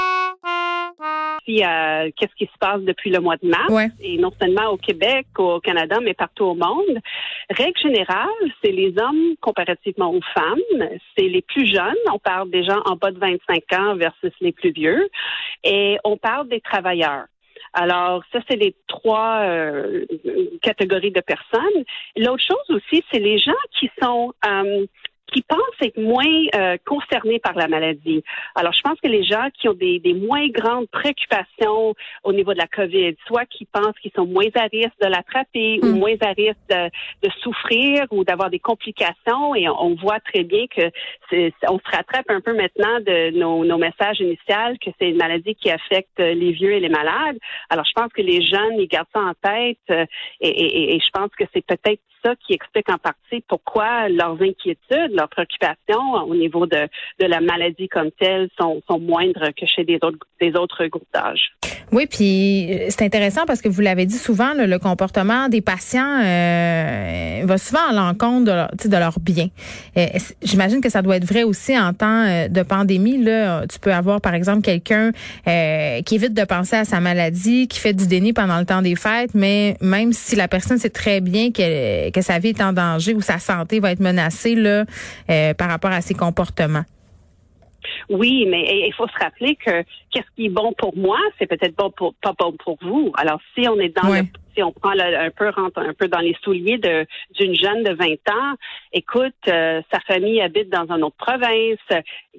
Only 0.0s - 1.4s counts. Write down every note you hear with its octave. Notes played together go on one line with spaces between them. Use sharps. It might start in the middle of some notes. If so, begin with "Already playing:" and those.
Already playing: F#4
F4
D#4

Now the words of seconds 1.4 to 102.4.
fie à qu'est-ce qui se passe depuis le mois de mars, et non seulement au Québec, au Canada, mais partout au monde, règle générale, c'est les hommes comparativement aux femmes, c'est les plus jeunes, on parle des gens en bas de 25 ans versus les plus vieux, et on parle des travailleurs. Alors, ça, c'est les trois euh, catégories de personnes. L'autre chose aussi, c'est les gens qui sont euh, qui pensent être moins euh, concernés par la maladie. Alors, je pense que les gens qui ont des, des moins grandes préoccupations au niveau de la COVID, soit qui pensent qu'ils sont moins à risque de l'attraper ou mm. moins à risque de, de souffrir ou d'avoir des complications, et on, voit très bien que on se rattrape un peu maintenant de nos, nos messages initiaux que c'est une maladie qui affecte les vieux et les malades. Alors, je pense que les jeunes, ils gardent ça en tête euh, et, et, et je pense que c'est peut-être ça qui explique en partie pourquoi leurs inquiétudes, leurs préoccupations au niveau de, la maladie comme telle sont, moindres que chez des autres, groupes d'âge. Oui, puis euh, c'est intéressant parce que vous l'avez dit souvent, le, comportement des patients euh, va souvent à l'encontre de, leur, de. Euh, j'imagine que ça doit être vrai aussi en temps de pandémie. Là, tu peux avoir par exemple quelqu'un qui évite de penser à sa maladie, qui fait du déni pendant le temps des fêtes, mais même si la personne sait très bien que, que sa vie est en danger ou sa santé va être menacée là par rapport à ses comportements. Oui, mais il faut se rappeler que qu'est-ce qui est bon pour moi, c'est peut-être bon pour pas bon pour vous. Alors si on est dans le, si on prend un peu rentre un peu dans les souliers de d'une jeune de 20 ans, écoute, euh, sa famille habite dans une autre province,